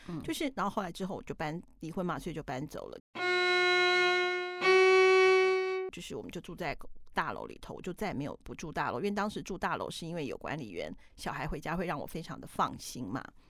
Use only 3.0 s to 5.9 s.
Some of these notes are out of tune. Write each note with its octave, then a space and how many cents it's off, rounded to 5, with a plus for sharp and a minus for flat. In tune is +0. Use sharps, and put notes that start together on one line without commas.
F#4 -45
F#4 +30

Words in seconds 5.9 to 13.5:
就是我们就住在大楼里头，我就再也没有不住大楼，因为当时住大楼是因为有管理员，小孩回家会让我非常的放心嘛。